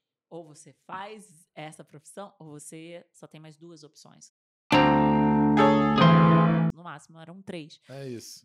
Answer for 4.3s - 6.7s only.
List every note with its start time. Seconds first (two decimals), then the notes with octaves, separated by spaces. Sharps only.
4.72 D2 C4 D4 A#5
5.57 G#4 A4 C#5
5.98 G#1 E3 C4 G#4 C6